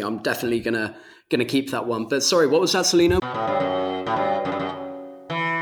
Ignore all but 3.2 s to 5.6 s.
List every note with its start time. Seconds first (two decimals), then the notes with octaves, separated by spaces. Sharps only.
3.22 B2
3.34 A2
3.47 G2
3.60 F#2
4.06 A2
4.16 G2
4.45 F#2
4.52 G2
4.59 F#2
5.30 E3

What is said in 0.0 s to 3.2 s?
I'm definitely going to going to keep that one. But sorry, what was that, Selena?